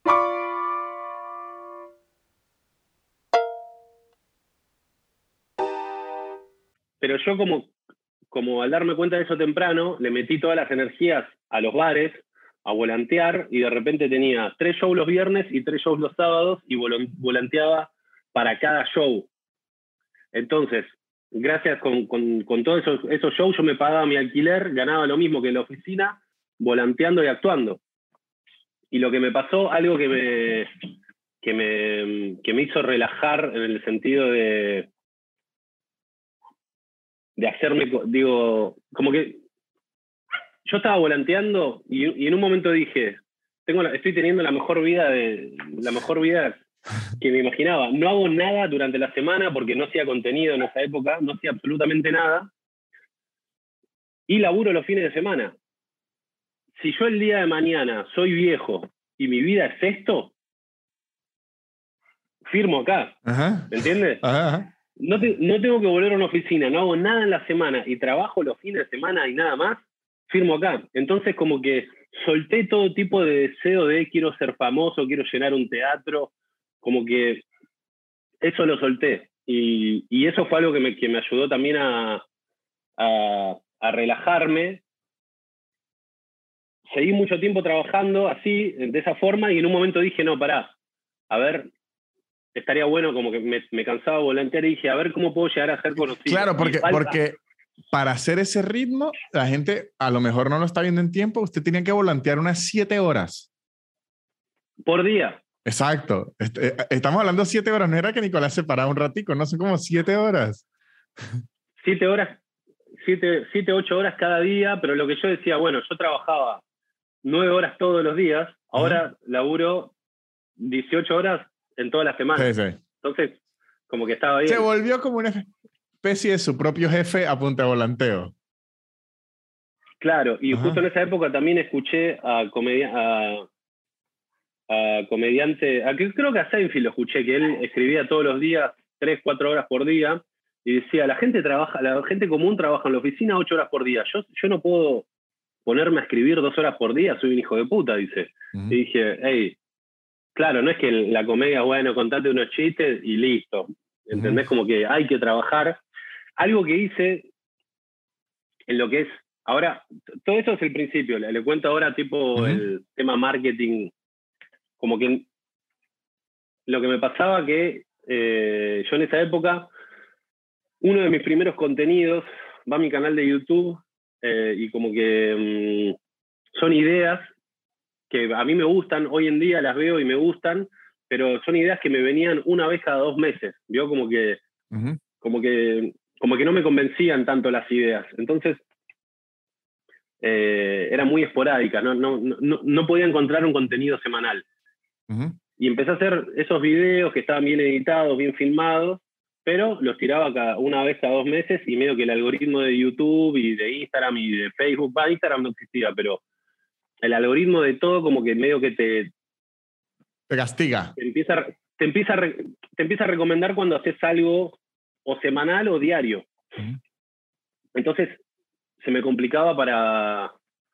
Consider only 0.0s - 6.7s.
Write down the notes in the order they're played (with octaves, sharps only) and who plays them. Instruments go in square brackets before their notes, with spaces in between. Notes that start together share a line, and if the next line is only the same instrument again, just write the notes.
[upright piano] F4 D5 B5 C#6 D6
[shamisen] A#4 E5 F5
[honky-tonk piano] D#4 G4 B4 A5 A#5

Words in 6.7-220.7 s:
pero yo como, como al darme cuenta de eso temprano, le metí todas las energías a los bares, a volantear, y de repente tenía tres shows los viernes y tres shows los sábados, y volanteaba para cada show. Entonces, gracias con, con, con todos esos, esos shows, yo me pagaba mi alquiler, ganaba lo mismo que en la oficina, volanteando y actuando. Y lo que me pasó, algo que me, que me, que me hizo relajar en el sentido de, de hacerme, digo, como que yo estaba volanteando y, en un momento dije, tengo estoy teniendo la mejor vida de la mejor vida que me imaginaba. No hago nada durante la semana porque no hacía contenido en esa época, no hacía absolutamente nada. Y laburo los fines de semana. Si yo el día de mañana soy viejo y mi vida es esto, firmo acá. ¿Me entiendes? No, no, tengo que volver a una oficina, no hago nada en la semana y trabajo los fines de semana y nada más, firmo acá. Entonces como que solté todo tipo de deseo de quiero ser famoso, quiero llenar un teatro, como que eso lo solté. Y, y eso fue algo que me, que me ayudó también a, a, a relajarme seguí mucho tiempo trabajando así, de esa forma, y en un momento dije, no, pará, a ver, estaría bueno, como que me, me cansaba volantear y dije, a ver cómo puedo llegar a ser conocido. Claro, porque, porque para hacer ese ritmo, la gente a lo mejor no lo está viendo en tiempo, usted tenía que volantear unas siete horas. Por día. Exacto. Eh, estamos hablando siete horas, no era que Nicolás se paraba un ratico, no son como siete horas. Siete horas, siete, siete, ocho horas cada día, pero lo que yo decía, bueno, yo trabajaba nueve horas todos los días, ahora laburo 18 horas en toda la semana. Entonces, como que estaba bien. Se volvió como una especie de su propio jefe a punta de volanteo. Claro, y justo en esa época también escuché a, comedia a, comediante, a, creo que a Seinfeld lo escuché, que él escribía todos los días, tres, cuatro horas por día, y decía, la gente trabaja, la gente común trabaja en la oficina ocho horas por día. Yo, yo no puedo ponerme a escribir dos horas por día, soy un hijo de puta, dice. Y dije, hey, claro, no es que la comedia, bueno, contate unos chistes y listo. ¿Entendés? Como que hay que trabajar. Algo que hice en lo que es, ahora, todo eso es el principio, le, cuento ahora tipo el tema marketing, como que lo que me pasaba que eh, yo en esa época, uno de mis primeros contenidos va a mi canal de YouTube eh, y como que mm, son ideas que a mí me gustan, hoy en día las veo y me gustan, pero son ideas que me venían una vez cada dos meses, ¿vio? Como que, como que, como que no me convencían tanto las ideas. Entonces, eh, eran muy esporádicas, no, no, no, no, podía encontrar un contenido semanal. Y empecé a hacer esos videos que estaban bien editados, bien filmados, pero los tiraba cada, una vez cada dos meses y medio que el algoritmo de YouTube y de Instagram y de Facebook, va, Instagram no existía, pero el algoritmo de todo como que medio que te... Te castiga. Te empieza, te empieza, te empieza a recomendar cuando haces algo o semanal o diario. Entonces se me complicaba para,